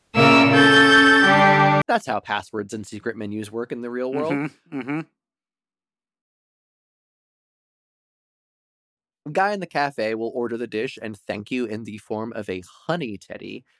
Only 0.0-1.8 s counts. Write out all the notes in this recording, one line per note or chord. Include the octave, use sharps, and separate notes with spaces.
A#2 C#3 A#3 A#4 E5 E6
C#4 A4 G6 A6
D3 G3 D4 G4